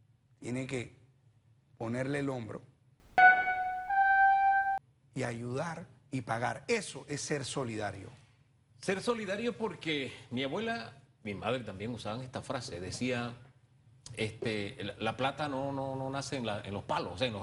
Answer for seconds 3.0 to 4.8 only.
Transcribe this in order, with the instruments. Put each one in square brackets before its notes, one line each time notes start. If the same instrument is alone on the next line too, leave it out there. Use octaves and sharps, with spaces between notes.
[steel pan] F#5
[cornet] G5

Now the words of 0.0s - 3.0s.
tiene que ponerle el hombro